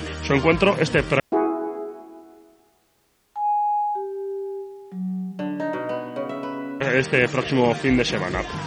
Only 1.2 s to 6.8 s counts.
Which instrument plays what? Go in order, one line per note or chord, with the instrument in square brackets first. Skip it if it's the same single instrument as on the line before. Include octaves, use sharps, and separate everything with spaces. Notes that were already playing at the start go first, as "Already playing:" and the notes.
[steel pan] E4 F#4 G#4
[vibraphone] G#5
G4
F#3
[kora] D3
D#4
B2
B3
C#3
E5
B4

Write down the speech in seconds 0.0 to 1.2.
su encuentro este,